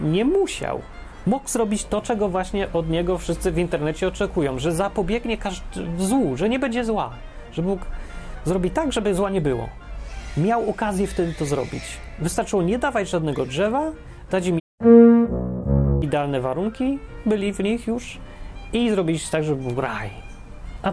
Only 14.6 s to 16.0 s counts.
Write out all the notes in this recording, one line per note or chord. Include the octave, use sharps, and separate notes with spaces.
A#3
B1
C#2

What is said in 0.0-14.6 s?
nie musiał, mógł zrobić to, czego właśnie od niego wszyscy w internecie oczekują, że zapobiegnie złu, że nie będzie zła, że Bóg zrobi tak, żeby zła nie było. Miał okazję wtedy to zrobić. Wystarczyło nie dawać żadnego drzewa, dać im